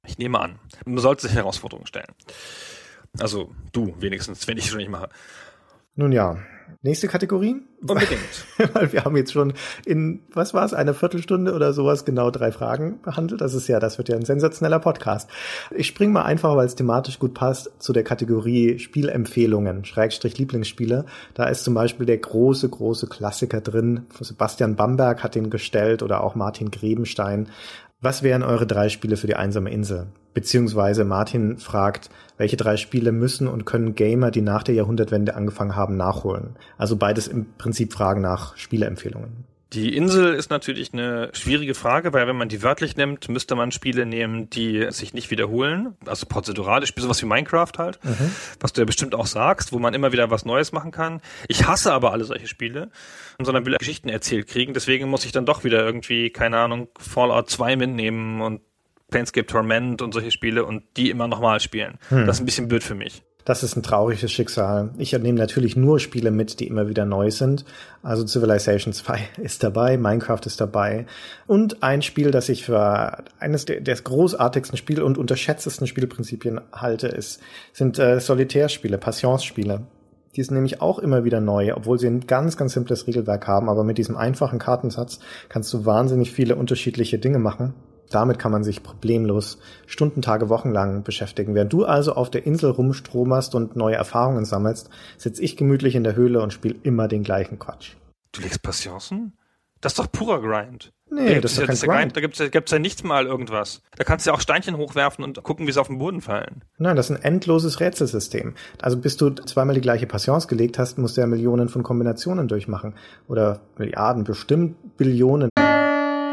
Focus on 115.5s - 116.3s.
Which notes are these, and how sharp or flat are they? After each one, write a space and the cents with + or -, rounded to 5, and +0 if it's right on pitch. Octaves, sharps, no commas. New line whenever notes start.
D4 -40 D#5 -25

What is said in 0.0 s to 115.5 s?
Ich nehme an, man sollte sich Herausforderungen stellen. Also du wenigstens, wenn ich es schon nicht mache. Nun ja, Nächste Kategorie? Unbedingt. Weil wir haben jetzt schon in, was war es, eine Viertelstunde oder sowas genau drei Fragen behandelt. Das ist ja, das wird ja ein sensationeller Podcast. Ich springe mal einfach, weil es thematisch gut passt, zu der Kategorie Spielempfehlungen, Schrägstrich Lieblingsspiele. Da ist zum Beispiel der große, große Klassiker drin. Sebastian Bamberg hat den gestellt oder auch Martin Grebenstein. Was wären eure drei Spiele für die einsame Insel? Beziehungsweise Martin fragt, welche drei Spiele müssen und können Gamer, die nach der Jahrhundertwende angefangen haben, nachholen? Also beides im Prinzip Fragen nach Spieleempfehlungen. Die Insel ist natürlich eine schwierige Frage, weil wenn man die wörtlich nimmt, müsste man Spiele nehmen, die sich nicht wiederholen. Also prozedurale Spiele, sowas wie Minecraft halt, mhm. was du ja bestimmt auch sagst, wo man immer wieder was Neues machen kann. Ich hasse aber alle solche Spiele, sondern will Geschichten erzählt kriegen. Deswegen muss ich dann doch wieder irgendwie, keine Ahnung, Fallout 2 mitnehmen und Planescape Torment und solche Spiele und die immer nochmal spielen. Hm. Das ist ein bisschen blöd für mich. Das ist ein trauriges Schicksal. Ich nehme natürlich nur Spiele mit, die immer wieder neu sind. Also Civilization 2 ist dabei, Minecraft ist dabei. Und ein Spiel, das ich für eines der, der großartigsten Spiele und unterschätztesten Spielprinzipien halte, ist, sind äh, Solitärspiele, Passionsspiele. Die sind nämlich auch immer wieder neu, obwohl sie ein ganz, ganz simples Regelwerk haben. Aber mit diesem einfachen Kartensatz kannst du wahnsinnig viele unterschiedliche Dinge machen. Damit kann man sich problemlos Stunden, Tage, Wochen lang beschäftigen. Während du also auf der Insel rumstromerst und neue Erfahrungen sammelst, sitze ich gemütlich in der Höhle und spiele immer den gleichen Quatsch. Du legst Passionsen? Das ist doch purer Grind. Nee, da das ist ja, kein das Grind. Da gibt's, da gibt's ja nichts mal irgendwas. Da kannst du ja auch Steinchen hochwerfen und gucken, wie sie auf den Boden fallen. Nein, das ist ein endloses Rätselsystem. Also bis du zweimal die gleiche Passions gelegt hast, musst du ja Millionen von Kombinationen durchmachen. Oder Milliarden, bestimmt Billionen.